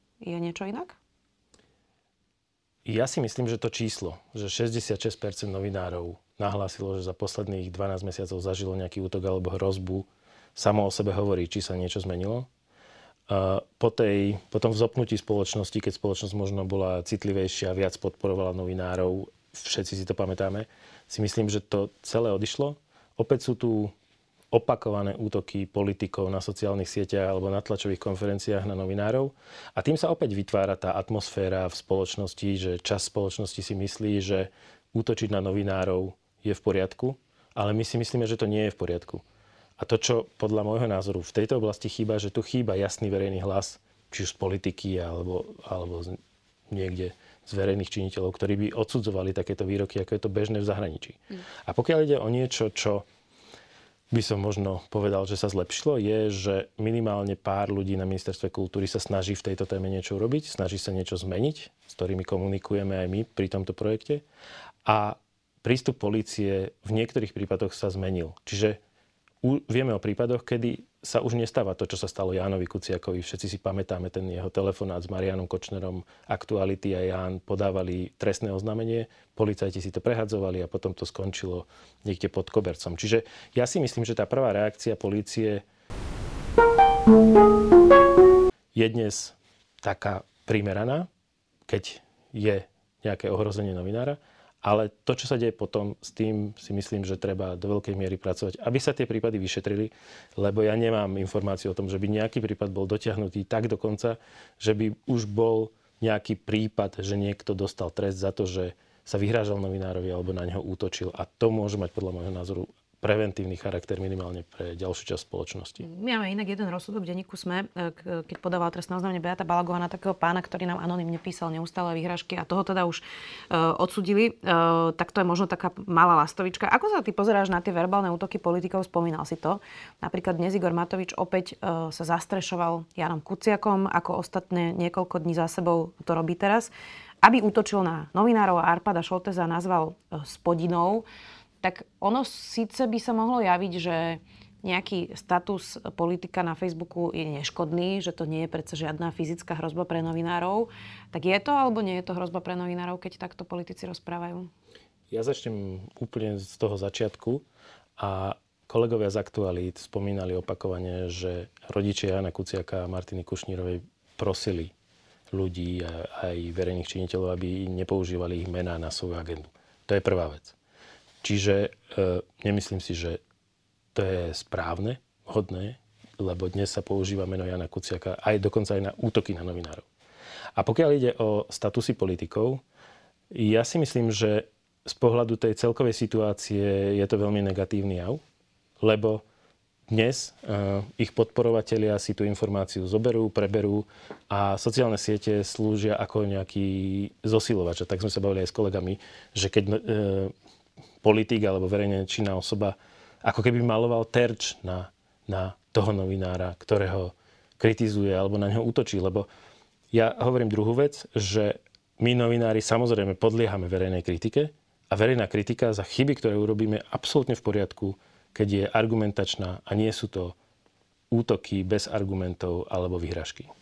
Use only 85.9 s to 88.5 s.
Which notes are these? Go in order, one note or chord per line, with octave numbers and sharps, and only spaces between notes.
A#4
G5
A3
G#4
F4
C#5
F#4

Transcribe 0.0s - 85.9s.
Je niečo inak? Ja si myslím, že to číslo, že 66% novinárov nahlásilo, že za posledných 12 mesiacov zažilo nejaký útok alebo hrozbu, samo o sebe hovorí, či sa niečo zmenilo. Po, tej, po tom vzopnutí spoločnosti, keď spoločnosť možno bola citlivejšia, viac podporovala novinárov, všetci si to pamätáme, si myslím, že to celé odišlo. Opäť sú tu opakované útoky politikov na sociálnych sieťach alebo na tlačových konferenciách na novinárov. A tým sa opäť vytvára tá atmosféra v spoločnosti, že čas spoločnosti si myslí, že útočiť na novinárov je v poriadku, ale my si myslíme, že to nie je v poriadku. A to, čo podľa môjho názoru v tejto oblasti chýba, že tu chýba jasný verejný hlas, či už z politiky alebo, alebo z, niekde z verejných činiteľov, ktorí by odsudzovali takéto výroky, ako je to bežné v zahraničí. Mm. A pokiaľ ide o niečo, čo by som možno povedal, že sa zlepšilo, je, že minimálne pár ľudí na ministerstve kultúry sa snaží v tejto téme niečo urobiť, snaží sa niečo zmeniť, s ktorými komunikujeme aj my pri tomto projekte. A prístup policie v niektorých prípadoch sa zmenil. Čiže vieme o prípadoch, kedy sa už nestáva to, čo sa stalo Jánovi Kuciakovi. Všetci si pamätáme ten jeho telefonát s Marianom Kočnerom. Aktuality a Ján podávali trestné oznámenie, policajti si to prehadzovali a potom to skončilo niekde pod kobercom. Čiže ja si myslím, že tá prvá reakcia policie